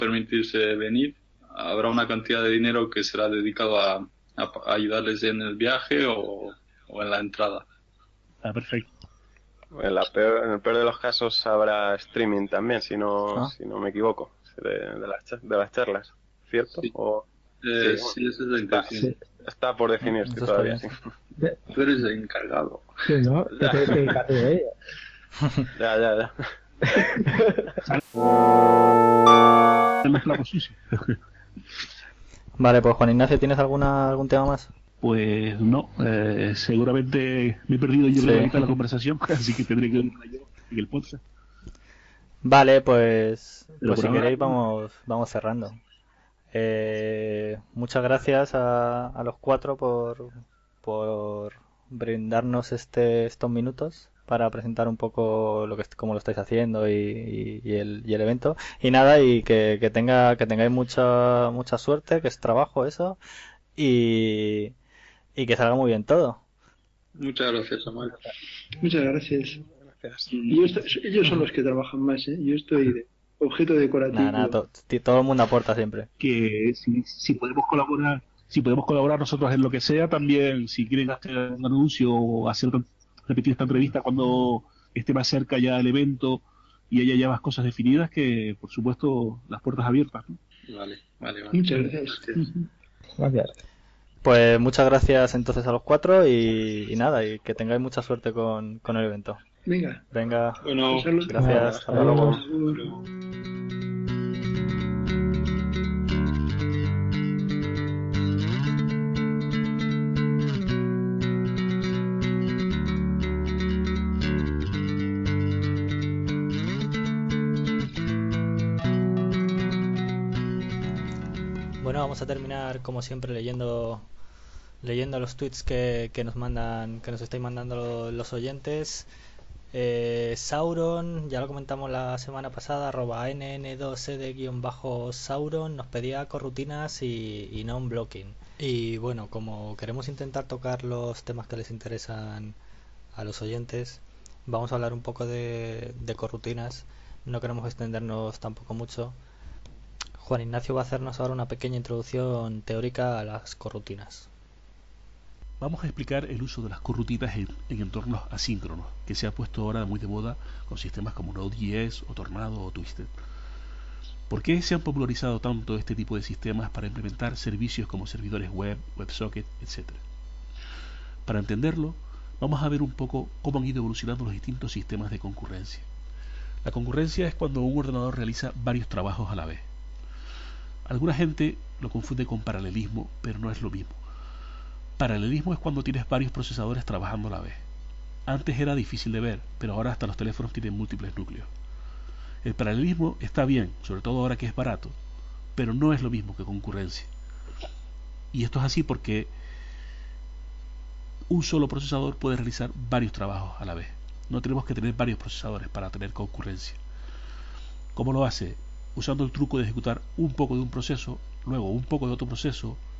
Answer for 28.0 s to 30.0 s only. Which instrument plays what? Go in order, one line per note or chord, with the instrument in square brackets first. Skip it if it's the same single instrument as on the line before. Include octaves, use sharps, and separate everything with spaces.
[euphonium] A#2 [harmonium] F#3 B3 [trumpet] A4
[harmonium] A#3 C#5 F#5 [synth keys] D6